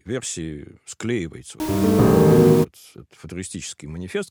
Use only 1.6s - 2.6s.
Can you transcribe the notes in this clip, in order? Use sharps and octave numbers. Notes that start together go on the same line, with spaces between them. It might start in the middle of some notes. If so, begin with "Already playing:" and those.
Already playing: D#4
G2
A3
A1
D#3
B2